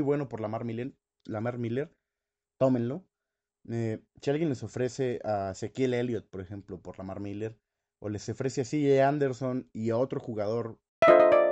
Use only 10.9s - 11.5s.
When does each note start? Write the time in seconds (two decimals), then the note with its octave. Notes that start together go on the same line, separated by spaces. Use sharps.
11.02 E5
11.07 D4 F4 A4 C5 D#5
11.20 D#5
11.32 D5